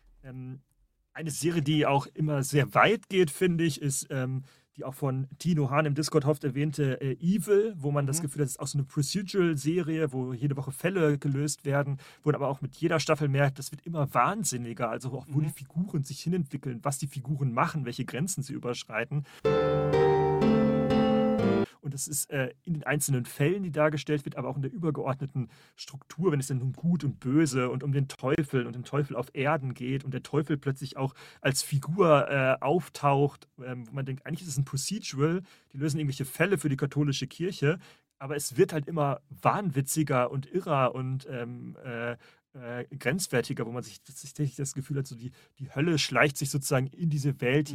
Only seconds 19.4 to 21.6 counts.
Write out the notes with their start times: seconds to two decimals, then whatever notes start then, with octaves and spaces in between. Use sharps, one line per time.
19.44 D#2 D3 G3 A4 C5
19.93 G4 A#4
20.42 A3 C4
20.90 A3 C4
21.38 A2 G3 A#3